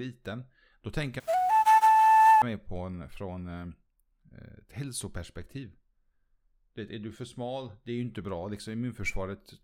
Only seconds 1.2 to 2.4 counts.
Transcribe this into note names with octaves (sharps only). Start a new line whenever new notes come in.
E5
F#5
A5
A5
A5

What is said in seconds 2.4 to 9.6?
jag mer på en från eh, ett hälsoperspektiv. Det, är du för smal, det är ju inte bra. Liksom, immunförsvaret